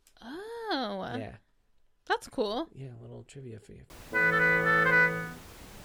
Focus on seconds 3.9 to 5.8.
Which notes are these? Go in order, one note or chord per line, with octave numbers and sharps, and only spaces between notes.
A2 E3 B3 B4
A4
B4
A4
C5
B4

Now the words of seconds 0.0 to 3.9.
Oh. yeah. That's cool. Yeah, a little trivia for you.